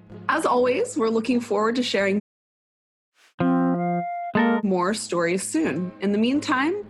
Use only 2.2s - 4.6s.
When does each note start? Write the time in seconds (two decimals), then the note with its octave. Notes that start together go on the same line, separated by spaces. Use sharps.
3.40 F3 C4
3.77 F5
4.35 G#3 A#3 A4 A#4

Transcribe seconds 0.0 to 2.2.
As always, we're looking forward to sharing